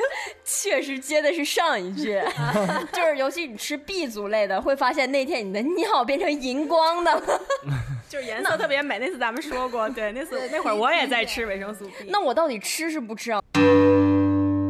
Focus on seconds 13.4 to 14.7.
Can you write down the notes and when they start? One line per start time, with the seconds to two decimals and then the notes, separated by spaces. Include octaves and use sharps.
13.55 G2